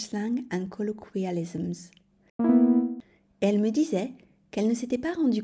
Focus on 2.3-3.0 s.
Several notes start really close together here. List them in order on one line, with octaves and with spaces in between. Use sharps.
A#3 E4 B3